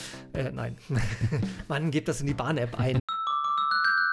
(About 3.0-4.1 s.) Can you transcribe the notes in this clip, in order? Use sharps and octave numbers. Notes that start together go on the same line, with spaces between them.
E6
D6
D6
E6
F#6
G6
F#6